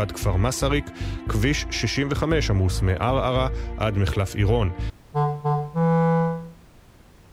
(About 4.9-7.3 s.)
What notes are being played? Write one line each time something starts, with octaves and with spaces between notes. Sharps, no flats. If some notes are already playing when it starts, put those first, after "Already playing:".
D3
D3
E3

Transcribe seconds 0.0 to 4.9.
עד כפר מסריק, כביש 65 עמוס מערערה עד מחלף עירון.